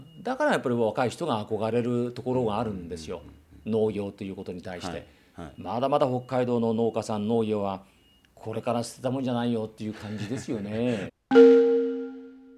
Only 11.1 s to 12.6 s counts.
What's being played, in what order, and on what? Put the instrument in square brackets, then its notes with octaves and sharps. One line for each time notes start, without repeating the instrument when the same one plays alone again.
[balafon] C4 A#4